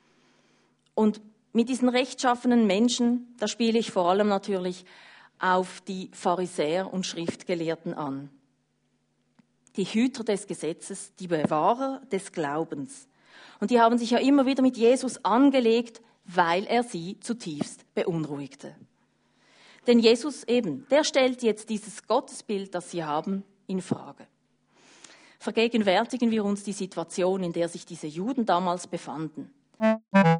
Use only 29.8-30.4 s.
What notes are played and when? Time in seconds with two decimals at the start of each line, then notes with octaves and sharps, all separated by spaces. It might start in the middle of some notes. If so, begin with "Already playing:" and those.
29.82 A3
30.15 G3
30.24 E3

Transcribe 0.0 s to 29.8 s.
Und mit diesen rechtschaffenen Menschen, da spiele ich vor allem natürlich auf die Pharisäer und Schriftgelehrten an. Die Hüter des Gesetzes, die Bewahrer des Glaubens. Und die haben sich ja immer wieder mit Jesus angelegt, weil er sie zutiefst beunruhigte. Denn Jesus eben, der stellt jetzt dieses Gottesbild, das sie haben, in Frage. Vergegenwärtigen wir uns die Situation, in der sich diese Juden damals befanden.